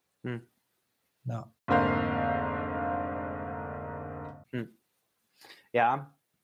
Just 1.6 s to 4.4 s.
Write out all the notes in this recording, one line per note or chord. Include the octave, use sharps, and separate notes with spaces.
F1 G#2 D3 A#3 C5 F5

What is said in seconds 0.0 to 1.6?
Hm. Ja.